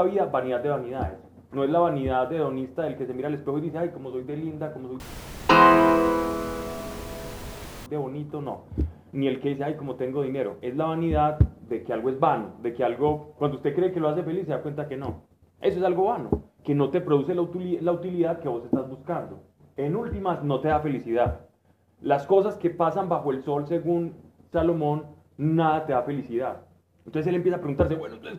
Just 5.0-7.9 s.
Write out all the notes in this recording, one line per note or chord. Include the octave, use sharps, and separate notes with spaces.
E2 E3 G#3 B3 C5 A#5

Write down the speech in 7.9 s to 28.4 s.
de bonito, no. Ni el que dice, ay, como tengo dinero. Es la vanidad de que algo es vano, de que algo, cuando usted cree que lo hace feliz, se da cuenta que no. Eso es algo vano, que no te produce la utilidad, que vos estás buscando. En últimas, no te da felicidad. Las cosas que pasan bajo el sol, según Salomón, nada te da felicidad. Entonces él empieza a preguntarse, bueno, entonces,